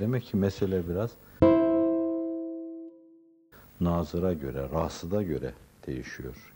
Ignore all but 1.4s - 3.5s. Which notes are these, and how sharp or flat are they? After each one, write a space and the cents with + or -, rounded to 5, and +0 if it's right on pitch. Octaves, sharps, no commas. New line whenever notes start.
E4 -5 C5 +0